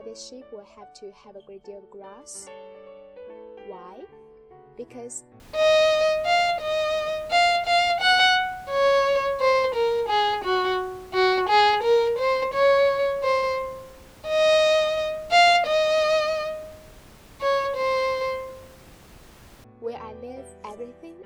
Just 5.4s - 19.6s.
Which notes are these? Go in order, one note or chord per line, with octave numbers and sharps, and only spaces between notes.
D#5
F5
D#5
F5
F5
F#5
C#5
C5
A#4
G#4
F#4
F#4
G#4
A#4
C5
C#5
C5
D#5
F5
D#5
C#5
C5